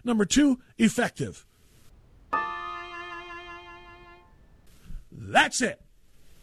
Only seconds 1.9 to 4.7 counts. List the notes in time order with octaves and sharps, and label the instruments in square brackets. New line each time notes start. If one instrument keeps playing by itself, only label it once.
[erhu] F4 [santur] A5 [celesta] D6 [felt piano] D#6